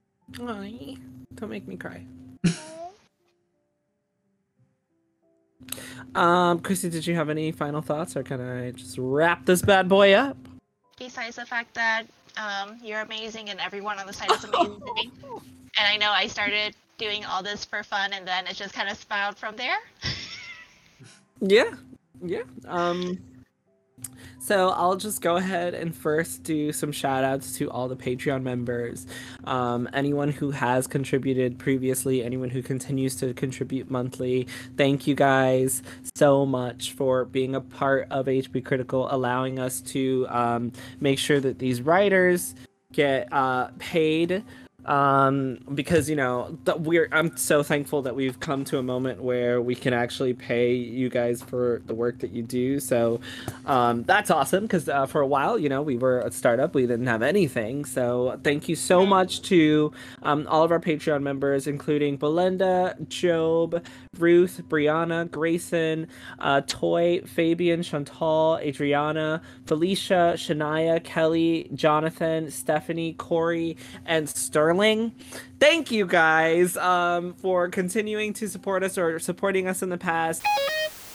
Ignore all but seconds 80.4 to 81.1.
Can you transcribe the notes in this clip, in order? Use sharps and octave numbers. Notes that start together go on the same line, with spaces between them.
G#5
C#5
D#5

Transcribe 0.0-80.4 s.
Aw, don't make me cry. Um, Chrissy, did you have any final thoughts, or can I just wrap this bad boy up? Besides the fact that um, you're amazing and everyone on the site is amazing, and I know I started doing all this for fun, and then it just kind of spiraled from there. Yeah, yeah. Um, So I'll just go ahead and first do some shout outs to all the Patreon members. Um, anyone who has contributed previously, anyone who continues to contribute monthly. Thank you guys so much for being a part of HP Critical, allowing us to um, make sure that these writers get uh, paid um, because you know we're I'm so thankful that we've come to a moment where we can actually pay you guys for the work that you do. So um, that's awesome because uh, for a while, you know, we were a startup, we didn't have anything. So thank you so much to um, all of our Patreon members, including Belinda, Job, Ruth, Brianna, Grayson, uh, Toy, Fabian, Chantal, Adriana, Felicia, Shania, Kelly, Jonathan, Stephanie, Corey, and Sterling darling. Thank you guys um, for continuing to support us or supporting us in the past.